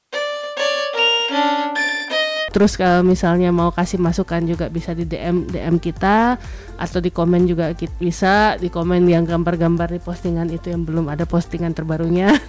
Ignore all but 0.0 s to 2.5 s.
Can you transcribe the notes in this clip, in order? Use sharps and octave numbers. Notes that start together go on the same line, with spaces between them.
D5
C#5 D5
A#4 F7
C#4 D4
A6 D7
D#5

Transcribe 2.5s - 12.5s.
Terus kalau misalnya mau kasih masukan juga bisa di DM DM kita atau di komen juga bisa di komen yang gambar-gambar di postingan itu yang belum ada postingan terbarunya,